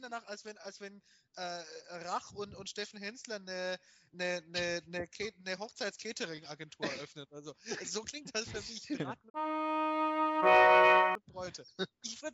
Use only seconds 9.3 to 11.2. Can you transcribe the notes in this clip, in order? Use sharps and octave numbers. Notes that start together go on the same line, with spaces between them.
D#4
F#3 F#4 B4 D#5